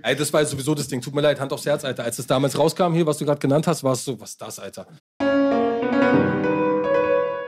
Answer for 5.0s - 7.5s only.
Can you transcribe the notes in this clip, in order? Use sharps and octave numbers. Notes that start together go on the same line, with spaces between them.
C#4
A#3
B3
C#4
B3
G#2 D#3 G3
B4
C#5
B4
C#5